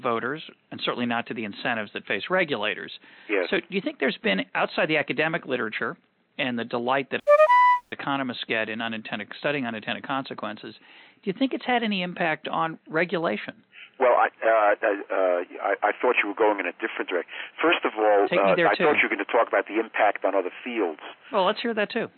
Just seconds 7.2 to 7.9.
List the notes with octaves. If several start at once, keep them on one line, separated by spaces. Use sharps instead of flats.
D5
D#5
B5